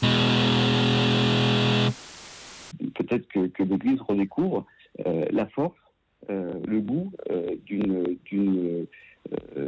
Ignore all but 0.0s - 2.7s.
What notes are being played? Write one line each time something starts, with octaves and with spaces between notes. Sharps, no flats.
B2 G#3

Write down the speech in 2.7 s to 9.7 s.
peut-être que, l'Église redécouvre euh, la force le goût d'une d'une